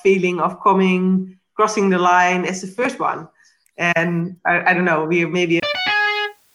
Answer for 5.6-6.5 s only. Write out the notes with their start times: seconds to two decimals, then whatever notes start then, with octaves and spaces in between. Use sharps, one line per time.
5.63 D5
5.75 F#5
5.87 G#4